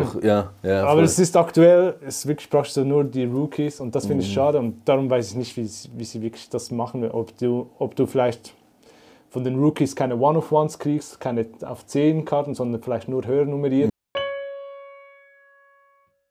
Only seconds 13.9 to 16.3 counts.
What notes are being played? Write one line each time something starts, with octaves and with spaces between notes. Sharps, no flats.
C#5 F#7